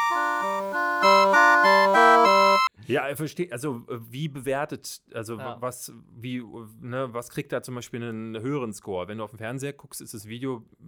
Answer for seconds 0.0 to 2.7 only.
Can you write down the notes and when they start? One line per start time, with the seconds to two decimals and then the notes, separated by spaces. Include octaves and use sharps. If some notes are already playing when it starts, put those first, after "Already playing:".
Already playing: A#5 D6
0.11 D4 F4
0.41 G3
0.72 D4 F4
1.02 G3 C6 E6
1.33 D4 F4 A#5 D6
1.63 G3 A5 C6
1.94 A#3 E4 E5 G5
2.24 G3 C6 E6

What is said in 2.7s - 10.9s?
Ja, ich verstehe. Also, äh, wie bewertet, also Ja. was, wie, ne, was kriegt da zum Beispiel einen höheren Score? Wenn du auf dem Fernseher guckst, ist das Video